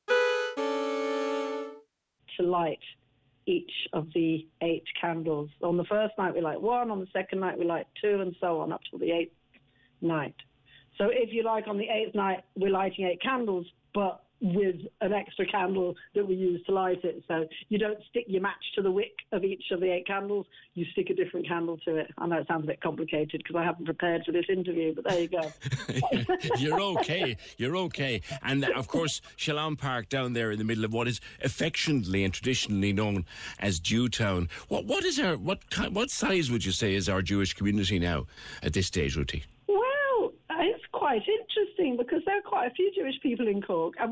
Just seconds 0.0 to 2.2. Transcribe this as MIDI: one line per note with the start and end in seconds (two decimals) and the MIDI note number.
0.09 0.50 68
0.09 0.50 69
0.09 0.50 71
0.57 1.77 61
0.57 1.77 62
0.57 1.77 69